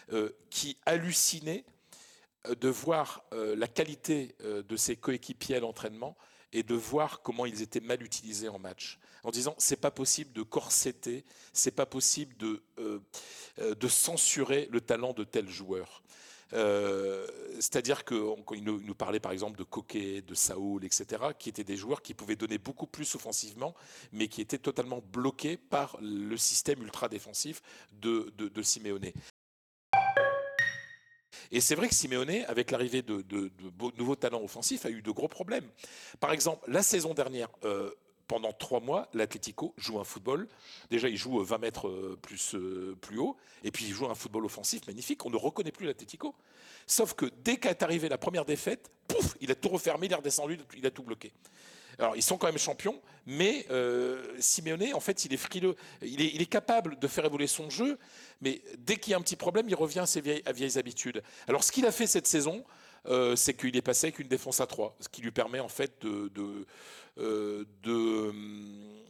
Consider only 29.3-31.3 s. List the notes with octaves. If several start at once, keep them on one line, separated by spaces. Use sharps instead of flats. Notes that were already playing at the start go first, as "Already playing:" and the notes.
G5
C#5
A#6